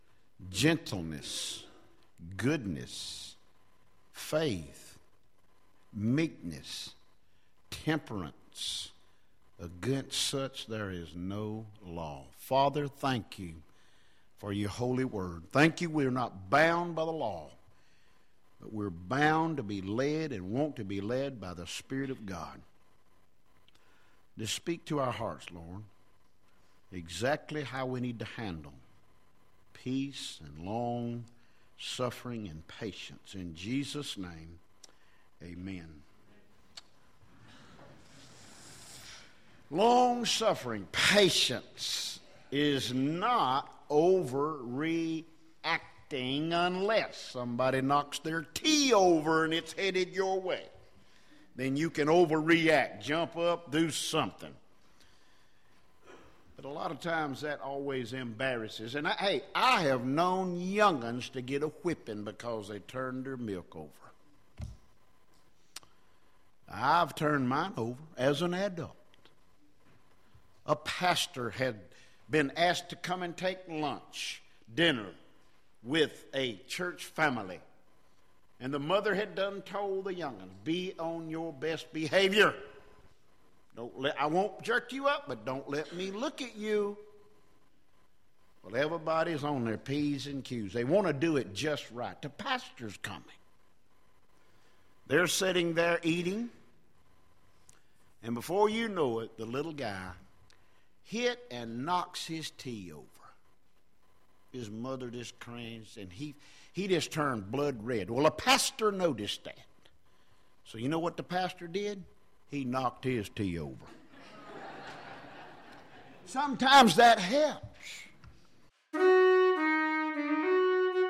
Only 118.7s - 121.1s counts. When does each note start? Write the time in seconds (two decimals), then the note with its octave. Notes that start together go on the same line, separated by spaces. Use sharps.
118.93 D#4
118.98 F#4
119.56 D#4
120.14 D4
120.28 D#4
120.43 F#4
120.92 F#4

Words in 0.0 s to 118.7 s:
gentleness, goodness, faith, meekness, temperance. Against such there is no law. Father, thank you for your holy word. Thank you we're not bound by the law, but we're bound to be led and want to be led by the Spirit of God. To speak to our hearts, Lord, exactly how we need to handle peace and long suffering and patience. In Jesus' name, amen. Long suffering, patience is not overreacting unless somebody knocks their tea over and it's headed your way. Then you can overreact, jump up, do something. But a lot of times that always embarrasses. And I, hey, I have known younguns to get a whipping because they turned their milk over. I've turned mine over as an adult a pastor had been asked to come and take lunch, dinner, with a church family. And the mother had done told the young'uns, be on your best behavior. Don't let, I won't jerk you up, but don't let me look at you. Well, everybody's on their P's and Q's. They want to do it just right. The pastor's coming. They're sitting there eating, and before you know it, the little guy hit and knocks his tea over. His mother just cringed and he, he just turned blood red. Well, a pastor noticed that. So, you know what the pastor did? He knocked his tea over. Sometimes that helps.